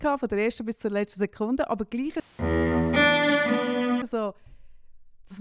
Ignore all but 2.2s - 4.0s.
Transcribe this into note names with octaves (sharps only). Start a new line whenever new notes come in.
E2
D4
B3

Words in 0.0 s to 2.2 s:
gehabt, von der ersten bis zur letzten Sekunde, aber gleich